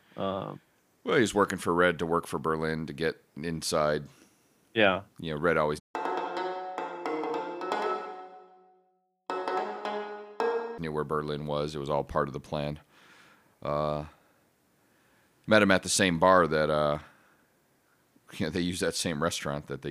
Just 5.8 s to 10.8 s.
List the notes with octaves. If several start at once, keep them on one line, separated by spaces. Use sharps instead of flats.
F3
F#3
F3
F#3
F3
D#3
D#3
F3
F#3
G#3
F#3
F#3
F#3
G#3
G#3
A#3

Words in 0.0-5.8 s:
Um, Well, he's working for Red to work for Berlin to get inside. yeah, You know, Red always